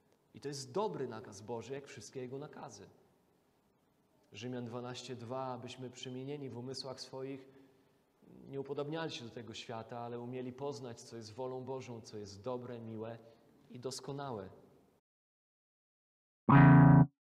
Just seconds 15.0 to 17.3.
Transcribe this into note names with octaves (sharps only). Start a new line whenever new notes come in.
E2 A2 C#3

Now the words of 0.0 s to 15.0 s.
I to jest dobry nakaz Boży, jak wszystkie Jego nakazy. Rzymian 12:2, abyśmy przemienieni w umysłach swoich nie upodobniali się do tego świata, ale umieli poznać, co jest wolą Bożą, co jest dobre, miłe i doskonałe.